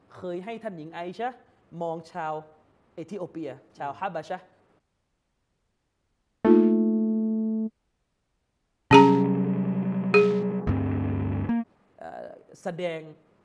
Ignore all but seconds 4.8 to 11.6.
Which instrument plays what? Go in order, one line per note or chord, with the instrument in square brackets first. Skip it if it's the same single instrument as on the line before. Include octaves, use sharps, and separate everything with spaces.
[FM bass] A3 [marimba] A#3 D#4 F4
[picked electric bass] C3 F#3 G3 [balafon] C#4 G#4 A#5
[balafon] G#4
[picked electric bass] D2 G2 C4
A#3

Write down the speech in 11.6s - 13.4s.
เอ่อแสดง